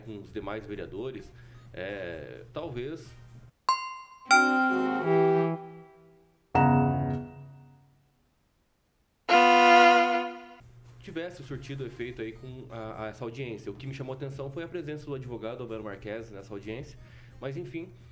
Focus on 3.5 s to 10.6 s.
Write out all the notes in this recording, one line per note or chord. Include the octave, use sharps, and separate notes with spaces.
C6
C4 D4 F#4 G5 F6
D#2 G#3 F#4
E3 G4
G1 E2 C#3 F#5 A#5 E7
B3 F4